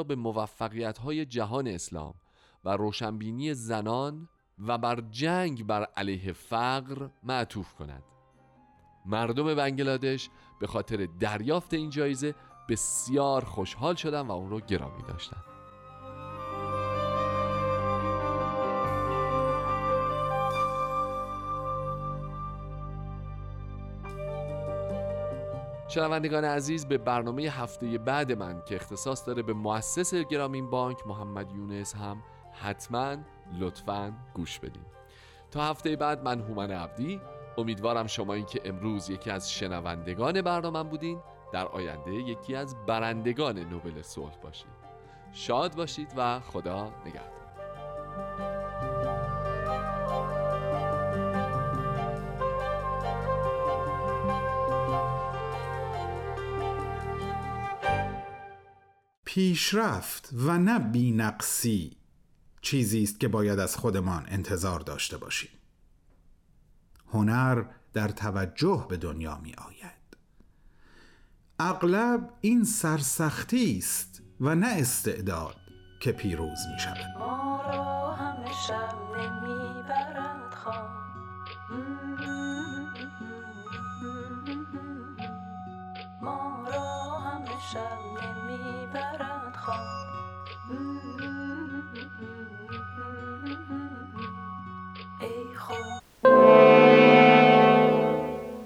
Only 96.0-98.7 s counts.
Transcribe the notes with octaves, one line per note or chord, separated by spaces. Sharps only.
D#2 A3 B3 C5